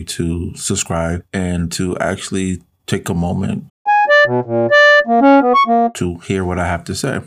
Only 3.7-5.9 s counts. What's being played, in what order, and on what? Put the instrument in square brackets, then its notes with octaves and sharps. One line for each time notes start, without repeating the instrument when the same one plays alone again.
[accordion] G#5
D5
B2
A#2
D5
A#3
C#4
B3
C#6
A#3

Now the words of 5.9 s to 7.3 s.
to hear what I have to say.